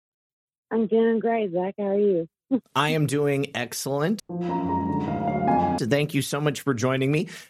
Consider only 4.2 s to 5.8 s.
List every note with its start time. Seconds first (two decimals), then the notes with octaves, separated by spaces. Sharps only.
4.29 F3
4.48 F#2 A#5
4.69 G#3 A#5
4.89 D3
5.07 D2 F5
5.27 F#3 F5
5.47 F2 G#5